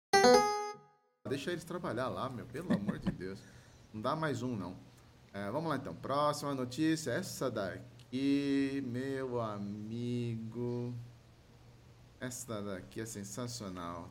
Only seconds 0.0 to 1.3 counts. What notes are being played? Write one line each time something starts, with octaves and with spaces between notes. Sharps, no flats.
G4
B3
G#4